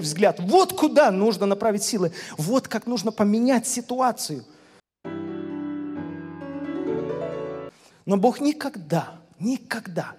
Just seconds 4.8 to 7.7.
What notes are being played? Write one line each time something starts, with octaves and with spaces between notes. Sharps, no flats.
G2 E3 E4 G4
D4 F#4
D4
F#2 E3
C#4
D4
C#4 E4
D4 F#4
E2 C#3 E3 F#4 A4
A4 C#5
B4 D5
C#5 E5
A4 C#5